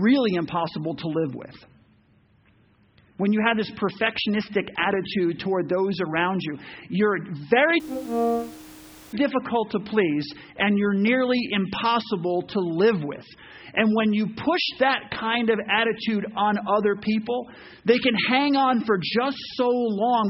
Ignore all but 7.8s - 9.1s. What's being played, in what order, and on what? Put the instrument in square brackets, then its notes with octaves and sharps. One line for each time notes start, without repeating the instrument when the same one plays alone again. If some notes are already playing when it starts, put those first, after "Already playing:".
Already playing: [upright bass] D#4
[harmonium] C4
A#3